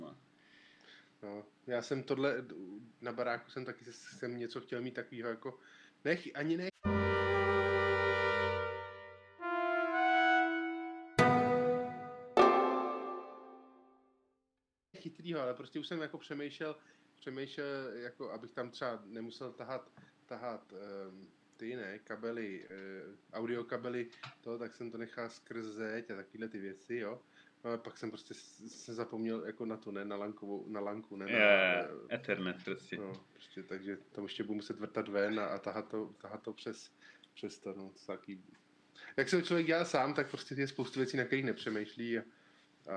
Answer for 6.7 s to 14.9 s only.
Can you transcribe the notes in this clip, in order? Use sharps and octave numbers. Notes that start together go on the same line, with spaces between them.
F#2 G#3 G4 A#4 B4 D5
E4 F4
F#5
B3
C4 G4 A4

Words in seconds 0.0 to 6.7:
no. No, já jsem tohle, na baráku jsem taky jsem něco chtěl mít takového jako, ne, ani ne